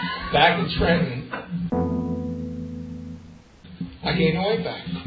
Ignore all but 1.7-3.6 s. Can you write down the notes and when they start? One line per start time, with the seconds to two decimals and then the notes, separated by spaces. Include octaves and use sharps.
1.72 F2 E3 A3 B3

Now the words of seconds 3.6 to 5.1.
I gained weight back.